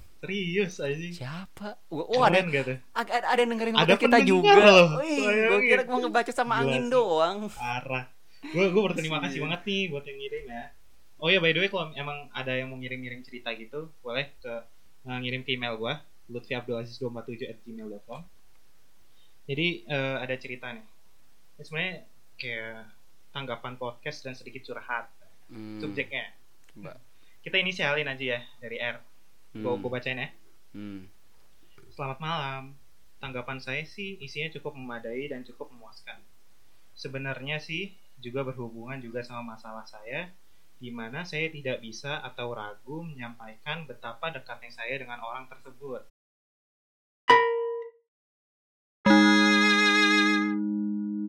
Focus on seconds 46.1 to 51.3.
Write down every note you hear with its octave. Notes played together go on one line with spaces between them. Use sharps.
A#4 B5
G#3 D#4 G#4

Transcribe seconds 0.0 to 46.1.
serius anjing. siapa oh ada tuh? ada, ada yang dengerin Ada kita juga loh. Wih, gue kira mau ngebaca sama angin doang Parah. Gue gue berterima kasih Iya. banget nih buat yang ngirim ya. Oh ya by the way kalau emang ada yang mau ngirim-ngirim cerita gitu, boleh ke eh, ngirim ke email gue lutfiabdulaziz247 at gmail.com Jadi eh, ada cerita nih. Ini sebenarnya kayak tanggapan podcast dan sedikit curhat Hmm, subjeknya. coba. Kita inisialin aja ya dari R. Gue Hmm, bacain ya. hmm. Selamat malam. Tanggapan saya sih isinya cukup memadai dan cukup memuaskan. Sebenarnya sih juga berhubungan juga sama masalah saya di mana saya tidak bisa atau ragu menyampaikan betapa dekatnya saya dengan orang tersebut.